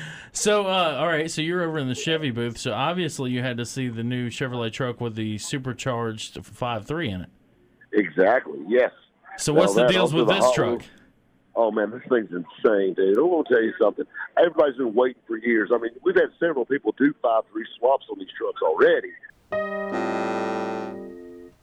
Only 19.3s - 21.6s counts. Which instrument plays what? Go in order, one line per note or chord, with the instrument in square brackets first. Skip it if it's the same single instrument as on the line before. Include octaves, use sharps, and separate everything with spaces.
[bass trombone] G3 [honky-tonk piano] D#5
[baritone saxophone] A2 [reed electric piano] C4 F4 A4